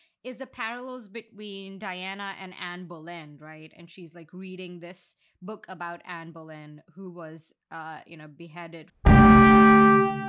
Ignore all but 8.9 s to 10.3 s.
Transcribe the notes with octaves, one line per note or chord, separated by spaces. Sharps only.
D3 A3 G4